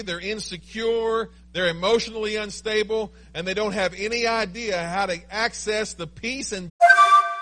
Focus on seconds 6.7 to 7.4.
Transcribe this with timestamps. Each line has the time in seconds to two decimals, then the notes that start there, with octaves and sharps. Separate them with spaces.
6.81 F5
6.88 G6
6.94 D6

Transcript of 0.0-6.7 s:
They're insecure. They're emotionally unstable and they don't have any idea how to access the peace and